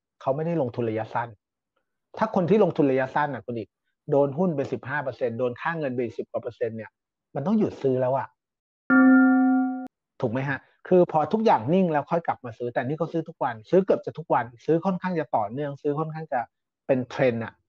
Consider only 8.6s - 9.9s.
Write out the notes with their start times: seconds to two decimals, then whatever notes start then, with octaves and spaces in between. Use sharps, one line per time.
8.90 C4